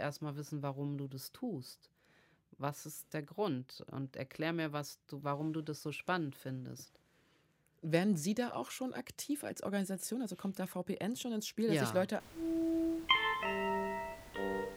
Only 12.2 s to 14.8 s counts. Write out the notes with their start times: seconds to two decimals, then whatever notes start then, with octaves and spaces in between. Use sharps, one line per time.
12.35 E4
13.11 A4 A#5 C6
13.43 G3 E5 A#5
14.36 G2 A#4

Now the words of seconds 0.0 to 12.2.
erstmal wissen, warum du das tust. Was ist der Grund? Und erklär mir, was du, warum du das so spannend findest. Werden Sie da auch schon aktiv als Organisation? Also kommt da VPN schon ins Spiel, dass ja. sich Leute